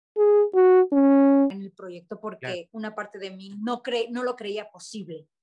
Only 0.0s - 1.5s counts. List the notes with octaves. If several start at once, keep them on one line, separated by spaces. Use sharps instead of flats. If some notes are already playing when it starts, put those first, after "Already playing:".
G#4
F#4
C#4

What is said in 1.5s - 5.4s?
en el proyecto porque una parte de mí no, cre no lo creía posible,